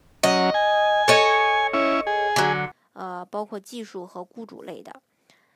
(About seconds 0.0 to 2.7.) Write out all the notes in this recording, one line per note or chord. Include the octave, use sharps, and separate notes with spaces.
F#3 C#4 D#5
G#5
A4 C#5 D#5
C#4 E4
G#4
D3 F#3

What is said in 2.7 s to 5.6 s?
呃，包括技术和雇主类的，